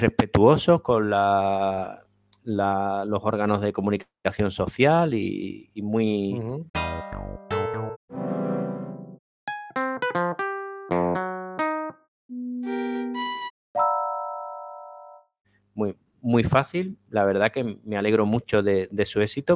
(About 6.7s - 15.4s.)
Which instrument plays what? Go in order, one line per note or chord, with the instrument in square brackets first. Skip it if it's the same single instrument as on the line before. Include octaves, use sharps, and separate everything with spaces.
[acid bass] E2 [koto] G3 D#5 F5
[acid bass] G1
[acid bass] G2 [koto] A#2 A4
[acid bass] A2
[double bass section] C#3 E3 F#3 G3 B3 C4
[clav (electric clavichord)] G#5
C4
B4
F3
G4
F2
F#3
D#4
[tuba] B3
[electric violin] G4 A#4
B5
[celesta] D5 F5 F#5 A#5 B5 E6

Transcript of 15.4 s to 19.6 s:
muy, muy fácil. La verdad que me alegro mucho de su éxito